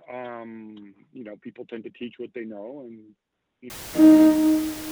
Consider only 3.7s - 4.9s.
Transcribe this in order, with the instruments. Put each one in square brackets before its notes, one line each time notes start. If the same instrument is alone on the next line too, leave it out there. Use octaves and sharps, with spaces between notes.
[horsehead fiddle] D#4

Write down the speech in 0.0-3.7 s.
um, you know, people tend to teach what they know, and you